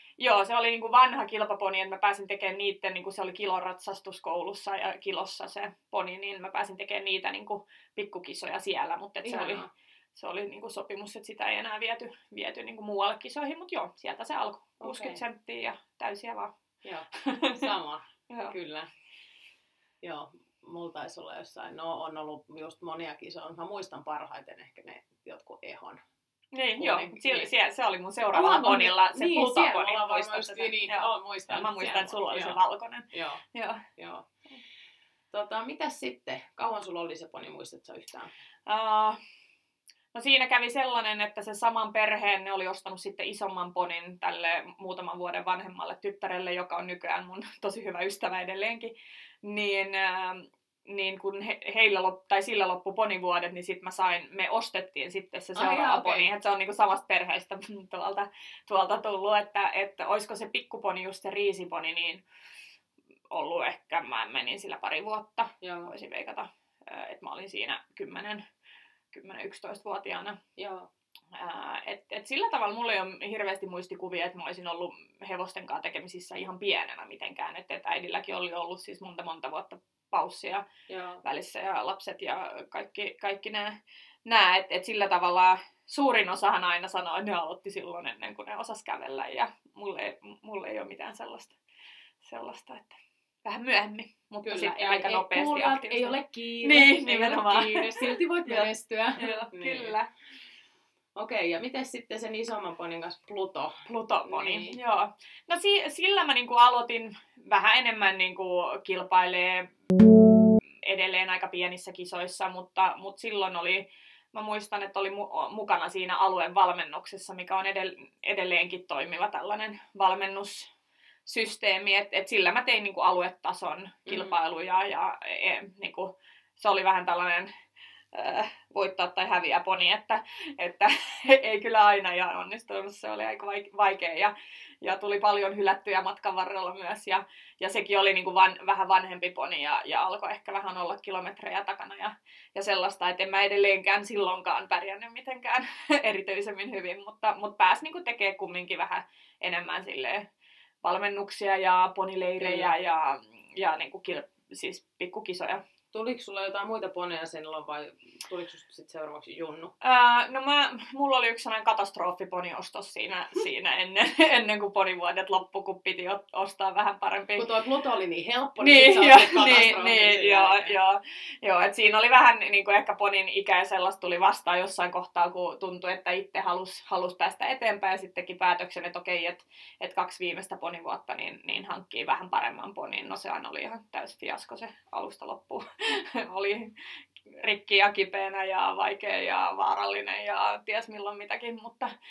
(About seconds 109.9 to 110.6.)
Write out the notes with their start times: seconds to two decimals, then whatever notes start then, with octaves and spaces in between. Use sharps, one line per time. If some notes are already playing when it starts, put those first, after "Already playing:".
Already playing: F#3
110.00 A3